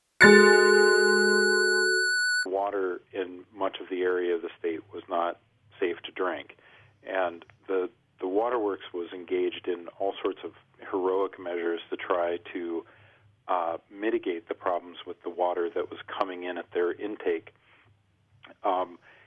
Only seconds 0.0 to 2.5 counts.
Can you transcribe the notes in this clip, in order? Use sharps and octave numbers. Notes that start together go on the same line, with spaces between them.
G#3 F#4 A4 F#6 A6 C#7